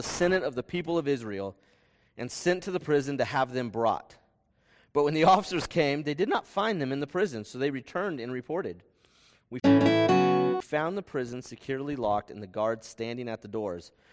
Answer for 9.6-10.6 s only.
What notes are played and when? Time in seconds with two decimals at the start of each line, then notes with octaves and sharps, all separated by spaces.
9.64 A2 E3 A3 C#4
9.81 C#4
9.86 E4
10.08 C#3 F#3 B3 F#4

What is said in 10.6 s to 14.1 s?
found the prison securely locked and the guards standing at the doors.